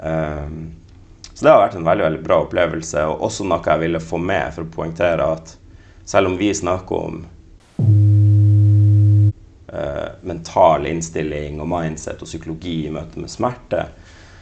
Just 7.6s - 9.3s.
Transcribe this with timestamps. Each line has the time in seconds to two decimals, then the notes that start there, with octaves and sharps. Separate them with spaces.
7.79 G#2